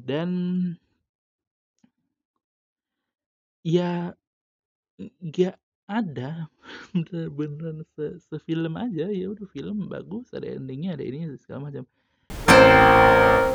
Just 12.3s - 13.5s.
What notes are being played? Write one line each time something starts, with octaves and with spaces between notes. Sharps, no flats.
A1 C4 A#4 C5 G5